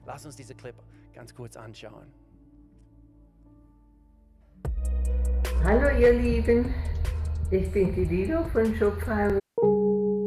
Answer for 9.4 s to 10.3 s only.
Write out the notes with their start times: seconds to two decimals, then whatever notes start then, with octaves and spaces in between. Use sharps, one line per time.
9.58 A#4
9.62 C#2 C#3 G3 G#4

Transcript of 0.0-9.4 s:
Lass uns diese Clip ganz kurz anschauen. Hallo ihr Lieben, ich bin die Lido von Schopfheim.